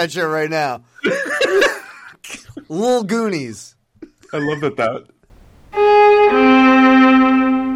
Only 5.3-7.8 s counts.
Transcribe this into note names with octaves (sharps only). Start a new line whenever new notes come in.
G#4
C4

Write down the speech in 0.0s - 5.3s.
that shit right now. Little Goonies. I love that that